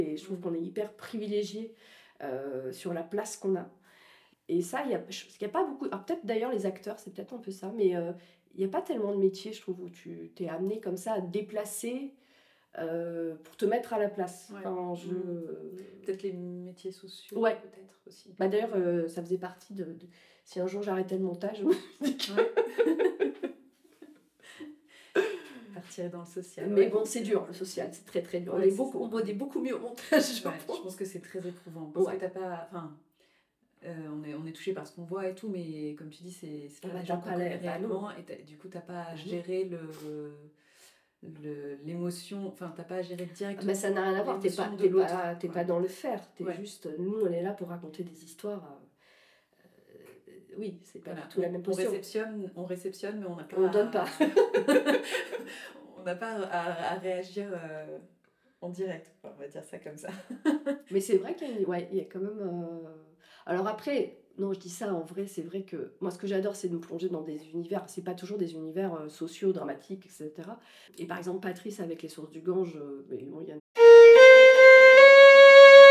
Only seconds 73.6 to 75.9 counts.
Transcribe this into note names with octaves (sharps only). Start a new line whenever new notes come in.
A#4
C5
C5
C#5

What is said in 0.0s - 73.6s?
et je trouve qu'on est hyper privilégié euh, sur la place qu'on a. Et ça, il n'y a, a, pas beaucoup. peut-être d'ailleurs, les acteurs, c'est peut-être un peu ça, mais euh, il n'y a pas tellement de métiers, je trouve, où tu t'es amené comme ça à déplacer euh, pour te mettre à la place. je... Mmh. Peut-être les métiers sociaux, ouais. peut-être aussi. Bah, D'ailleurs, euh, ça faisait partie de, Si un jour j'arrêtais le montage, Partir dans le social. Mais bon, c'est dur, le social, c'est très très dur. on, est beaucoup, on est beaucoup mieux au montage. Je, pense. que c'est très éprouvant. Parce que t'as pas. Enfin, euh, on, est, on est touché par ce qu'on voit et tout, mais comme tu dis, c'est pas des gens réellement. Et du coup, t'as pas à gérer le l'émotion, enfin t'as pas à gérer direct. Mais ça n'a rien à voir, t'es pas, pas, pas, dans le faire, t'es juste, nous on est là pour raconter des histoires. Euh, euh, oui, c'est pas du tout la même posture. On réceptionne, on réceptionne mais on n'a pas. On donne pas. on n'a pas à, réagir euh, en direct, on va dire ça comme ça. mais c'est vrai qu'il y, ouais, y, a quand même. Alors après, non, je dis ça en vrai, c'est vrai que moi ce que j'adore c'est de me plonger dans des univers, c'est pas toujours des univers euh, sociaux, dramatiques, etc. Et par exemple Patrice avec les sources du Gange, euh, mais bon, il y en